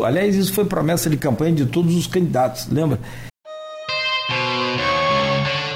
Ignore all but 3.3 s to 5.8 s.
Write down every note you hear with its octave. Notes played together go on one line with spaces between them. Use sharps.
D#5
C5
B2 C5
D#2 C#5 C#6
C#2
D3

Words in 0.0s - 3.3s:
Aliás, isso foi promessa de campanha de todos os candidatos, lembra?